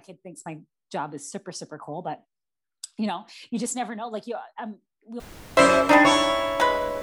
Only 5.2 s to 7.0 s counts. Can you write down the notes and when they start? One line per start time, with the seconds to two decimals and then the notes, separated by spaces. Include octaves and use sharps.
5.57 F#2 E4 C5 D5 E5
5.89 G3 G#3 D4 D#4
6.05 E4 C#5
6.60 G#3 B4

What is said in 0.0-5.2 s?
kid thinks my job is super, super cool, but you know, you just never know. Like you, um, we